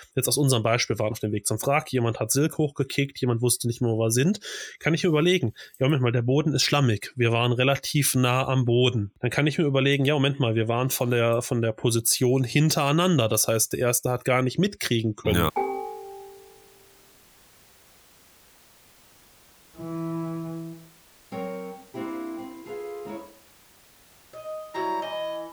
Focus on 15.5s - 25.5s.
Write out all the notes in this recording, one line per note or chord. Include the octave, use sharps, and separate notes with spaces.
G4 A4 G5 G#5
E3
F#3 C4 A#4 C#5 G5
A#3 C4 D4 E4 G4
C4
F4 G#4 A4 B4 E5 F5
D#2 D#4 E4 C#5
D#5
F#3 G3 E4 A#5
E3 D#5